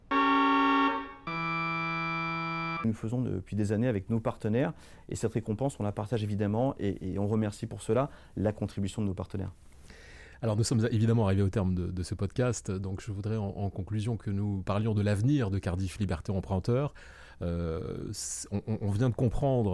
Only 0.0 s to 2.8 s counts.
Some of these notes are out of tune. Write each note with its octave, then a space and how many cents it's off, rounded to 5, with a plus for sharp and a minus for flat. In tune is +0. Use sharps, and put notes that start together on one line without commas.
C#4 +0 G4 +0 A#4 -40
E3 +0 D6 +0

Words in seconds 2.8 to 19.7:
nous faisons depuis des années avec nos partenaires. Et cette récompense, on la partage évidemment et on remercie pour cela la contribution de nos partenaires. Alors nous sommes évidemment arrivés au terme de, ce podcast, donc je voudrais en, conclusion que nous parlions de l'avenir de Cardiff Liberté Emprunteur. Euh, on, vient de comprendre,